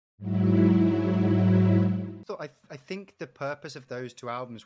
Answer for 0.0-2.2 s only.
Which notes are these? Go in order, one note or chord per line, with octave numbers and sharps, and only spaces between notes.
G#2 F#3 E4